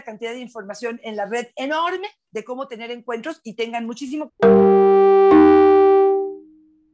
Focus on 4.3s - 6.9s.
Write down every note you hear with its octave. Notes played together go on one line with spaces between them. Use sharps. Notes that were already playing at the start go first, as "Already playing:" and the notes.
G3 G4 A#4
D#4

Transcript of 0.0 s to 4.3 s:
cantidad de información en la red enorme de cómo tener encuentros y tengan muchísimo